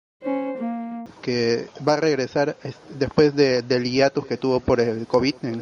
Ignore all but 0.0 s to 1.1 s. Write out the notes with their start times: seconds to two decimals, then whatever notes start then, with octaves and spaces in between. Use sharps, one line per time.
0.22 C#4 C5
0.57 A#3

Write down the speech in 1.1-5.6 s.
que va a regresar es- después de, del hiatus que tuvo por el COVID en